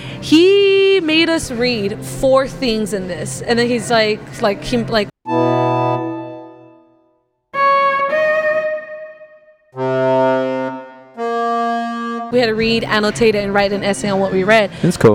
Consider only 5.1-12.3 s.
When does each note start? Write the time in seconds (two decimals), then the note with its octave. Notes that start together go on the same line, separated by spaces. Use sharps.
5.28 B2 B3 E4 A5
7.55 C#5
8.10 D#5
9.75 C3
11.17 A#3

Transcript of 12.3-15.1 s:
we had to read, annotate it, and write an essay on what we read. That's cool.